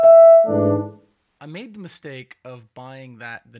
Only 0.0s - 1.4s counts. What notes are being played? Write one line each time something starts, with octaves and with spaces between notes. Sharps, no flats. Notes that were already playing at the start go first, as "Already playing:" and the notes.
Already playing: E5
G#2 E3 A3 D4